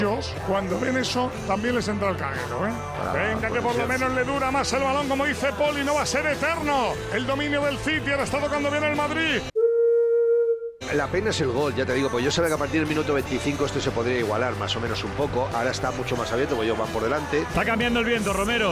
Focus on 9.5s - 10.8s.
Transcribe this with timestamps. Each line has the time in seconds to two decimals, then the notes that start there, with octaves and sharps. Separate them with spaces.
9.56 A4
9.61 A#4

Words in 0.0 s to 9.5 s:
ellos, cuando ven eso, también les entra el caguero. ¿eh? Venga, que puede por lo menos le dura más el balón, como dice Poli, no va a ser eterno. El dominio del City ahora está tocando bien el Madrid.